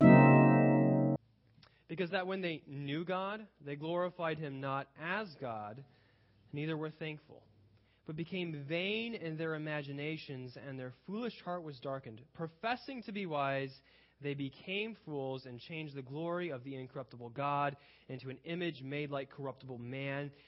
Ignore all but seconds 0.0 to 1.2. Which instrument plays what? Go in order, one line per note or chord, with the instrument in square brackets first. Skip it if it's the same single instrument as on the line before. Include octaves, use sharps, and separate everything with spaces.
[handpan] C#3 F#3 A#3 C4 D#4 E5